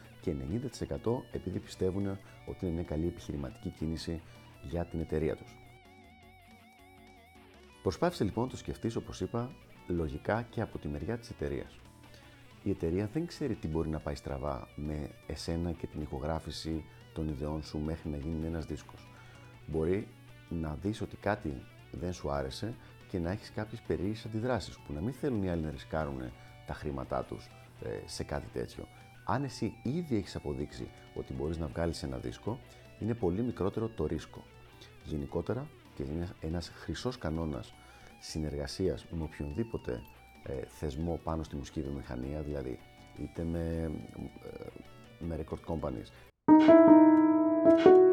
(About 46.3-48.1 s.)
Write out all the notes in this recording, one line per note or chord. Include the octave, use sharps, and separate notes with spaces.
D#4
E4
D#4
E4
F#4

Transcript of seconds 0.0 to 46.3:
και 90% επειδή πιστεύουν ότι είναι μια καλή επιχειρηματική κίνηση για την εταιρεία τους. Προσπάθησε λοιπόν να το σκεφτείς όπως είπα λογικά και από τη μεριά της εταιρείας. Η εταιρεία δεν ξέρει τι μπορεί να πάει στραβά με εσένα και την ηχογράφηση των ιδεών σου μέχρι να γίνει ένας δίσκος μπορεί να δεις ότι κάτι δεν σου άρεσε και να έχεις κάποιες περίεργες αντιδράσεις που να μην θέλουν οι άλλοι να ρισκάρουν τα χρήματά τους ε, σε κάτι τέτοιο. Αν εσύ ήδη έχεις αποδείξει ότι μπορείς να βγάλεις ένα δίσκο, είναι πολύ μικρότερο το ρίσκο. Γενικότερα, και είναι ένας χρυσός κανόνας συνεργασίας με οποιονδήποτε ε, θεσμό πάνω στη μουσική βιομηχανία, δηλαδή είτε με, ε, με record companies,